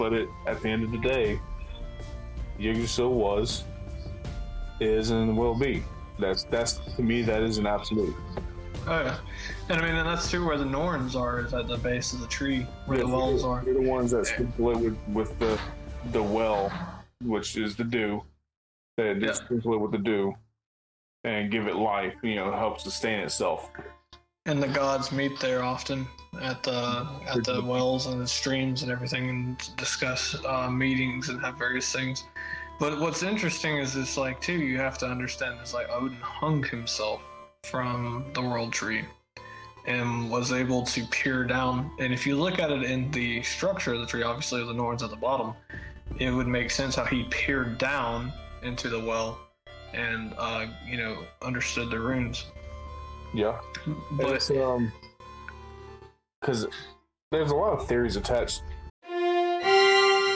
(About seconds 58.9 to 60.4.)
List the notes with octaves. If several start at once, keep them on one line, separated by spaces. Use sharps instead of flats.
F4
G4 C6 F6 B6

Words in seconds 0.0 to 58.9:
But it at the end of the day, Yggdrasil was, is, and will be. That's that's to me that is an absolute. Oh yeah, and I mean, and that's too where the Norns are is at the base of the tree where the Yeah, wells they're- They're the ones that split with, with the the well, which is the dew. They Yeah. just sprinkle it with the dew and give it life. You know, help sustain itself. And the gods meet there often at the at the wells and the streams and everything, and discuss uh, meetings and have various things. But what's interesting is it's like too you have to understand is like Odin hung himself from the world tree and was able to peer down. And if you look at it in the structure of the tree, obviously the Norns at the bottom, it would make sense how he peered down into the well and uh, you know understood the runes. Yeah, But it's um, because there's a lot of theories attached,